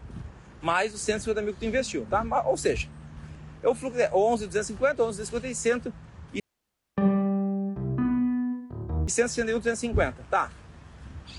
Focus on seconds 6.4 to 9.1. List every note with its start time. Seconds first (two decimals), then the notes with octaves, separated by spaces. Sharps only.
6.98 G3
7.76 C2
7.98 B3
8.70 D1
8.89 D#2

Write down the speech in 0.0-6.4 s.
mais os 150 mil que tu investiu, tá? Ou seja, o fluxo é 11.250, 11.250 e